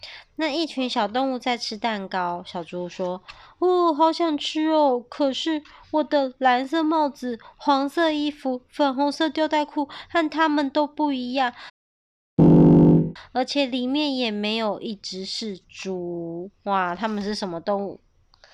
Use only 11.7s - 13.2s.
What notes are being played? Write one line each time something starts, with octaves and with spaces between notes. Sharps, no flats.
G1 E3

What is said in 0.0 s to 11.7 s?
那一群小动物在吃蛋糕，小猪说：“哦，好想吃哦，可是我的蓝色帽子、黄色衣服、粉红色吊带裤和他们都不一样，